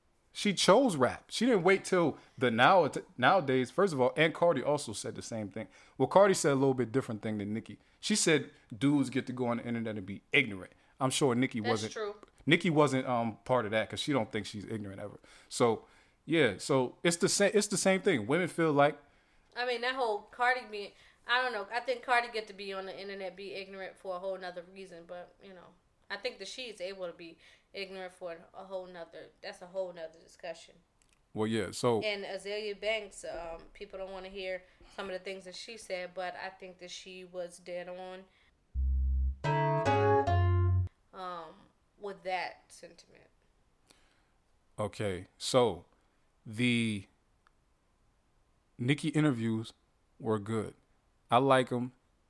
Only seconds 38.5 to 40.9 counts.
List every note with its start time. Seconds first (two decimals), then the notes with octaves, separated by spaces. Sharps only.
38.75 C2
39.44 D3 A3 D#4 E4
39.86 G#2 C#4 F#4 G#4
40.27 F#2 F4